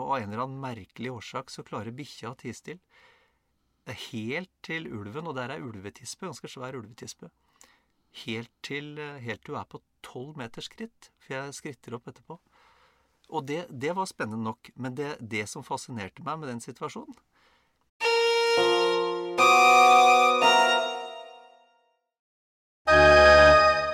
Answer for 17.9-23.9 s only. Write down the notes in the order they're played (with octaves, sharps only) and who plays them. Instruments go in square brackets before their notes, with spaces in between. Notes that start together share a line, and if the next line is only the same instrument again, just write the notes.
[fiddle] A#4
[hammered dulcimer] F3
[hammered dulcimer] B3 F#4 C5 [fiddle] D6 D#6
[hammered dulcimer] A#4 E5 F5 [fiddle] A#5
[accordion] D2 G#5 G6 [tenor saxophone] D#5